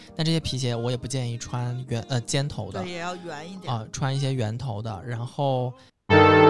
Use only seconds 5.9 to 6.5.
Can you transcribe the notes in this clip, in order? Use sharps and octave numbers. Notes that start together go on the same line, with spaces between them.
G2 D#3 A4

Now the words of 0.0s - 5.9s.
但这些皮鞋我也不建议穿圆呃尖头的对，也要圆一点。啊、穿一些圆头的，然后